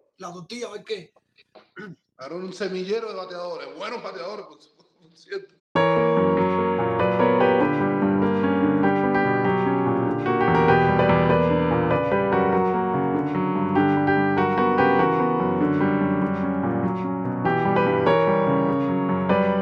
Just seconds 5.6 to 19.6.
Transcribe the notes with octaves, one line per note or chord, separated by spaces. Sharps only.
E3 A#4 C#5
A#3
F#2
F#3
A#3
A#2
F#3 B4 D5
B3 A#4 C#5
A#2 G4 B4
D3 G4 B4
G3
G2
A#3
C#4
D3
G3 G4
B3
G4
B2
F#3 G4
C#4
A#2
D3
A#3 F#4
G4
E2
A#4
B2 G4 B4
G3
B4 D5
E2
A#3 B4 D5
D4
A#2
C#3 B4 D5
G3 G4 B4
F#2 F#4 A#4
F#3 F#4 A#4
A#3
C#3
D3
F#3
G2
D3 G4
G3
G4
G2
F#3 F#4 A#4
B3 F#4 A#4
C#3 G4 B4
E3 F#4 A#4
B3
F#2
D3
G3
F#2
G3
C#4
A#2
F#3
C#4
B2
E3 G4
G3
G4 B4
G2
E3 A#4 C#5
G3
C#3
C#3
F#3
F#2
G3 B4 D5